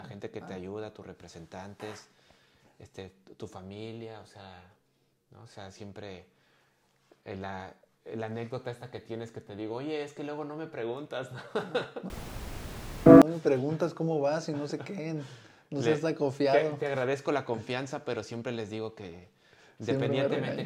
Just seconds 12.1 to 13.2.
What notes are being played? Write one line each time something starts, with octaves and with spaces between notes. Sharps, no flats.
C#3 E3